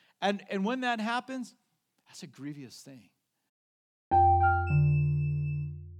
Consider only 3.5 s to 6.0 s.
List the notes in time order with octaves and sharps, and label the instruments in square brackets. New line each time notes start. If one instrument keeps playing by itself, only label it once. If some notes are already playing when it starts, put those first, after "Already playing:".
[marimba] F2 [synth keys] G5
[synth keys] G5 F6
D3 E7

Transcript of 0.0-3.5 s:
And, and when that happens, that's a grievous thing.